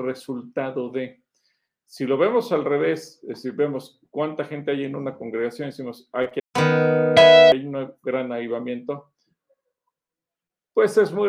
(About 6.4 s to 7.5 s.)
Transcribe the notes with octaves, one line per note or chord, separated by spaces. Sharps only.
D#3 B3
B3 E5 G#5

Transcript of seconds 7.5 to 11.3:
hay un gran avivamiento, pues es muy